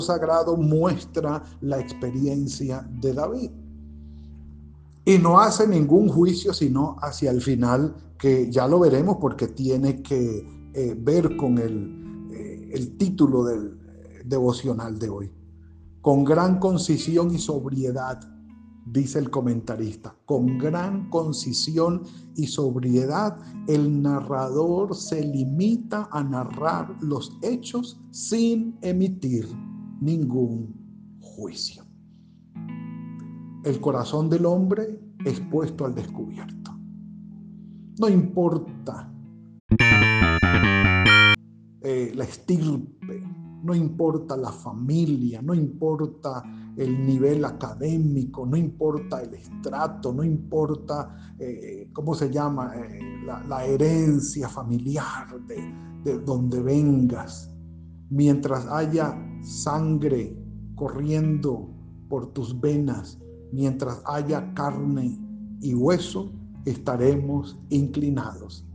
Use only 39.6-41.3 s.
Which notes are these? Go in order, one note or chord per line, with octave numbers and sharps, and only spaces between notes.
A2
A#2 A6 D7 F7
G#2
A2
E2
F2
G#2
G2
F#2
G#2 F6 A#6 D7 G7